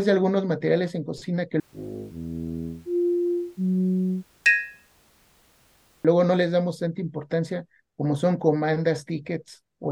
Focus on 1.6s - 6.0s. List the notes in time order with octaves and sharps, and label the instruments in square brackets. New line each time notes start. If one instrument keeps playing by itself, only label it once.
[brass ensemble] G#1
E2
F4
F#3
[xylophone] G#6 A#6 D#7 E7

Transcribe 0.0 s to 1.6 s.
de algunos materiales en cocina que